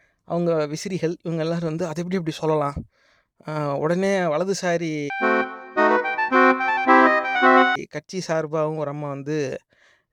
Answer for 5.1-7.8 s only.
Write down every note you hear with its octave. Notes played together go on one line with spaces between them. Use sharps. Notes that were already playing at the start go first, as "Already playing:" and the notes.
Already playing: G5
A3 C4 F#4
A3 D#4 F#4 D#5
B4
G5
A5
C4 F#4 G5
G5
A5
G5
C4 E4 G4 E5
D#5
G5
F#5
C4 F#4 E5
F#5